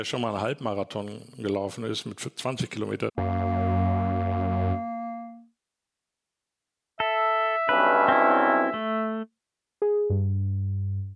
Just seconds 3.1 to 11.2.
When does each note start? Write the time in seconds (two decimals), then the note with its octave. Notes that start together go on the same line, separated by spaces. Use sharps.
3.18 F#2 A#3
7.00 A4 E5
7.69 B1 G2 C#4 B4
8.08 C4 E4
8.74 A3
9.82 G#4
10.10 G2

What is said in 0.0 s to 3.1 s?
schon mal einen Halbmarathon gelaufen ist mit 20 Kilometer,